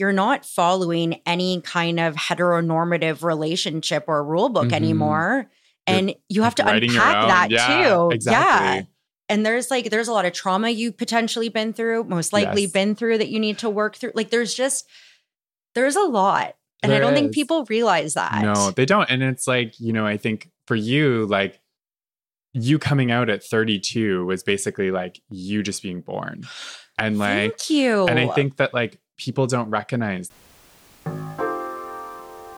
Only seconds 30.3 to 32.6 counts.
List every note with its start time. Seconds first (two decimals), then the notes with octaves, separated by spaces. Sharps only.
31.06 G#1
31.38 C4 D#4 F4 G4 A4 D6